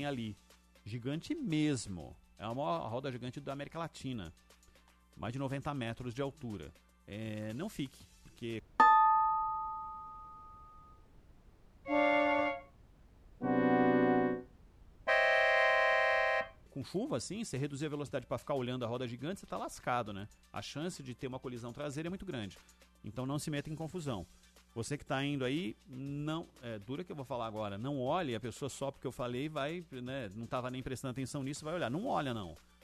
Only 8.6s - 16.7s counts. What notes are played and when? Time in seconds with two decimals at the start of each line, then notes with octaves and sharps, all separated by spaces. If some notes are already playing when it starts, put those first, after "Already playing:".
8.80 A5 D#6
11.88 D4 C#5 F5
13.43 C3 F#3 B3 D4 F#4 C5
15.08 C5 C#5 D#5 E5 G5 C6